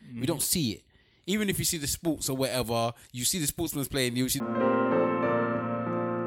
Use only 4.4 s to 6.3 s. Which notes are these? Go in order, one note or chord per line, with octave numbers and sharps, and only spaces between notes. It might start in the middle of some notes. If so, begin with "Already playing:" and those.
Already playing: A#2 A3 C4 F4
C5
C4 G4 A#4
D5
F3 A4 C5
A#2 A#4 D5
A#2
F3